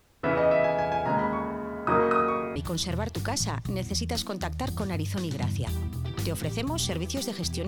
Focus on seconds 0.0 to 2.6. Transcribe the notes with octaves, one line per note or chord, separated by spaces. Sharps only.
C#3 E3 B3 E5
D#5
E5
G#5
G#5
G#5
D#2 C#3 G#3 A#5
B5
C#6
C#3 F#3 A#3 D#4 D#6
C#6
D#6
C#6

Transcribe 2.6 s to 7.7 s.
y conservar tu casa, necesitas contactar con Arizón y Gracia. Te ofrecemos servicios de gestión